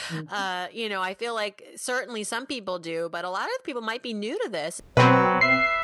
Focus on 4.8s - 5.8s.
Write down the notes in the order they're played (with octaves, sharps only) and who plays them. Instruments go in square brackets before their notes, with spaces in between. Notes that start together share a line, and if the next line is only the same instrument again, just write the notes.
[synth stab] B2 C4 [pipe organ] F#3 [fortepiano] B4
[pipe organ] E5 [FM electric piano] C7